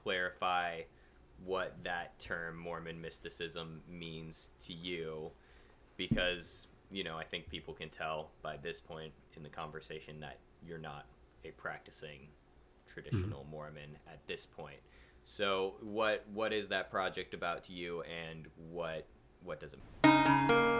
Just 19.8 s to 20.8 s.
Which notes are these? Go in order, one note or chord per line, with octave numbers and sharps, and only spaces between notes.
C#3 D#4
C#3
A#3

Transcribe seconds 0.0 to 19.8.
clarify what that term Mormon mysticism means to you because you know I think people can tell by this point in the conversation that you're not a practicing traditional mm-hmm. Mormon at this point. So what what is that project about to you and what what does it